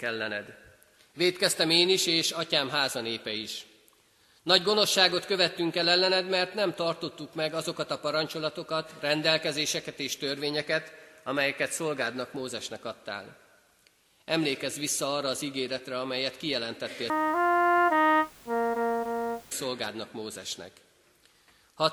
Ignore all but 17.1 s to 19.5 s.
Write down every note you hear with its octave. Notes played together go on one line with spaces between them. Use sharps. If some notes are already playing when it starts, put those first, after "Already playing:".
Already playing: D#4
F4
D#4
A#3
A#3
A#3